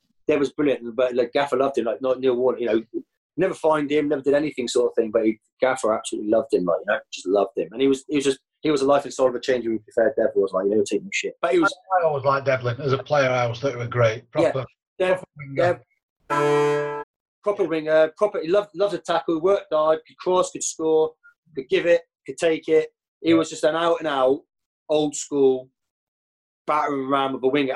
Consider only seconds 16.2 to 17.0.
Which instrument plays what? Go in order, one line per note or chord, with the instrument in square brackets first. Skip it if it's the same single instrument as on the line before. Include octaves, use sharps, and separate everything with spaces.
[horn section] D3 [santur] E4 A4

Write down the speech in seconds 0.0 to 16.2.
Dave was brilliant. But like Gaffer loved him. Like not Neil Warnock, you know, never find him, never did anything sort of thing. But he, Gaffer absolutely loved him. Like you know, just loved him, and he was he was just he was a life and soul of a change. With fair, Dev was like you know taking shit, but he was. I always liked Devlin as a player. I always thought he was great, proper. Yeah. Dev, Dev,